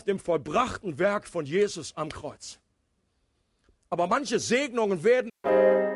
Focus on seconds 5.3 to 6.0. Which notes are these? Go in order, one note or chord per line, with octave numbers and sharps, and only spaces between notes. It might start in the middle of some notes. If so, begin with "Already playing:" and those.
G3 C4 D#4 G#4 D#5 F5